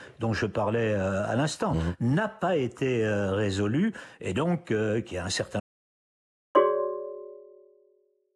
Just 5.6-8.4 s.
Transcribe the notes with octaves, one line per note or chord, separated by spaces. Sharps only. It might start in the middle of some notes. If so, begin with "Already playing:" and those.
F#4 G#4 C#5 D5 C6